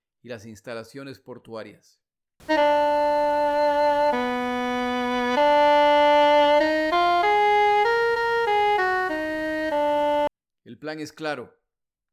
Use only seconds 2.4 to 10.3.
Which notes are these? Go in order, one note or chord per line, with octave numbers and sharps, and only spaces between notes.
D#4
D4
B3
D4
D#4
F4
G#4
A#4
A#4
G#4
F#4
D#4
D4